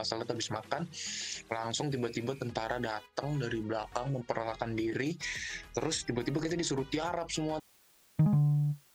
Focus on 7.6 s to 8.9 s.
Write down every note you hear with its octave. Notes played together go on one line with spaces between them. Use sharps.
D#3
G#3
D3